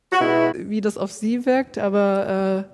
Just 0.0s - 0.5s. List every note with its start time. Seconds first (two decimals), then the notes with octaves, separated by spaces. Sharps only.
0.12 F#4
0.20 B2 G#3 B3 E4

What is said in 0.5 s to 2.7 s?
wie das auf Sie wirkt, aber